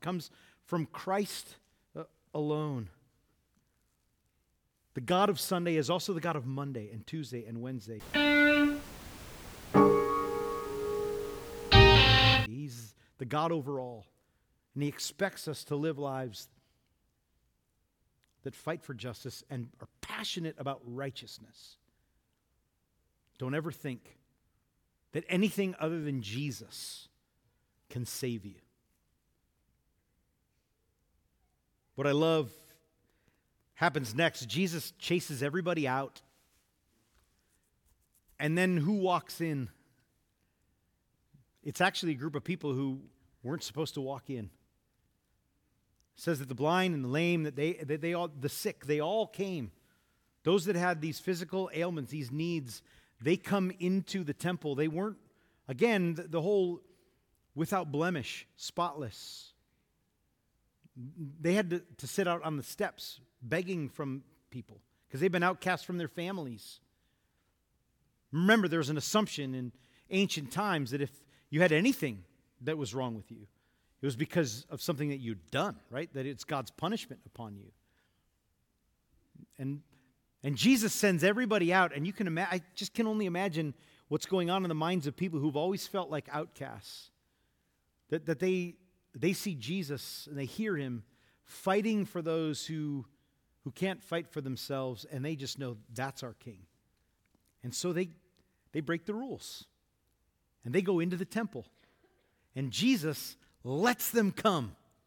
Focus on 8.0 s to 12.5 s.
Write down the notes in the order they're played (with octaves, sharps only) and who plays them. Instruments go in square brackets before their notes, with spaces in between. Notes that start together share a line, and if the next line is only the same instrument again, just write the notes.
[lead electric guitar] D4
[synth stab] C#3 G3 D4 [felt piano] G#4 A#4 C#6
[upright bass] A#1 A2 [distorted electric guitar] D#4 [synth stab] G4 G5
[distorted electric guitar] C4 C#4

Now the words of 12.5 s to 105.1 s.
He's the God over all. And He expects us to live lives that fight for justice and are passionate about righteousness. Don't ever think that anything other than Jesus can save you. What I love happens next. Jesus chases everybody out. And then who walks in? It's actually a group of people who weren't supposed to walk in. It says that the blind and the lame, that they, that they all, the sick, they all came. Those that had these physical ailments, these needs, they come into the temple. They weren't, again, the, the whole without blemish, spotless. They had to, to sit out on the steps begging from people because they've been outcast from their families. Remember, there was an assumption in ancient times that if you had anything that was wrong with you, it was because of something that you'd done, right? That it's God's punishment upon you. And and Jesus sends everybody out, and you can I just can only imagine what's going on in the minds of people who've always felt like outcasts. That, that they, they see Jesus and they hear him fighting for those who, who can't fight for themselves, and they just know that's our king. And so they, they break the rules and they go into the temple. And Jesus lets them come.